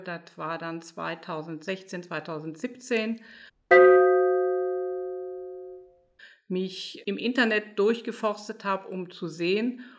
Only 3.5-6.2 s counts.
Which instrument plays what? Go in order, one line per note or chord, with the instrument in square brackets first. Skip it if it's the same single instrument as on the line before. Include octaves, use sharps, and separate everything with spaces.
[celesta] F#4 C5 F5 D#6 G6 B6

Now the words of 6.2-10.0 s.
mich im Internet durchgeforstet habe, um zu sehen,